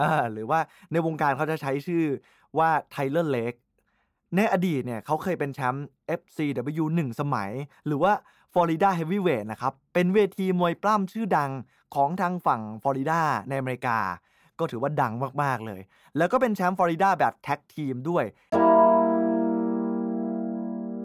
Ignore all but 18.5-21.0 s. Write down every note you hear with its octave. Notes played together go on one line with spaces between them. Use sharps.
G3 A#3 E4